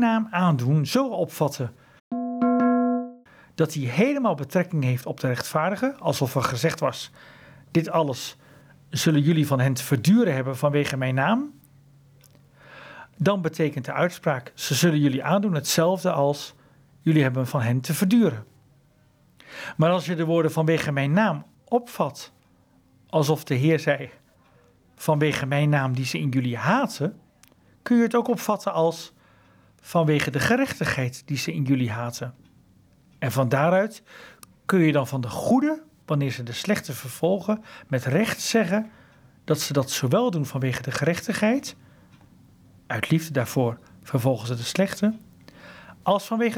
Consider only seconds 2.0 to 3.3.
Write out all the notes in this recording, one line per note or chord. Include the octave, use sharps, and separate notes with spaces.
B3
B3
B3